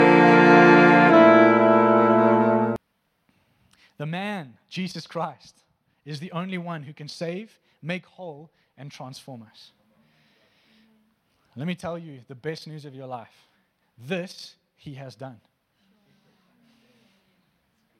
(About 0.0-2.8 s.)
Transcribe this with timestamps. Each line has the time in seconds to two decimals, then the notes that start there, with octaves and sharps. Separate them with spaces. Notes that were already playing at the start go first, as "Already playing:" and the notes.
Already playing: D3 F3 A#3
0.19 F4
1.10 A#2 A3 E4
1.56 E4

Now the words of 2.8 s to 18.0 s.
The man, Jesus Christ, is the only one who can save, make whole, and transform us. Let me tell you the best news of your life. This he has done.